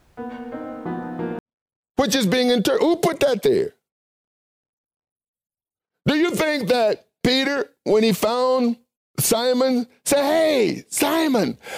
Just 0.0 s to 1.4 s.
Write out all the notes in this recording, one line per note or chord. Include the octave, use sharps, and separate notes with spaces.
A#3 B3
C4 D#4
F3 B3
F3 A#3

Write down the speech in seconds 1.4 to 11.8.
which is being interpreted. Who put that there? Do you think that Peter, when he found Simon, said, Hey, Simon,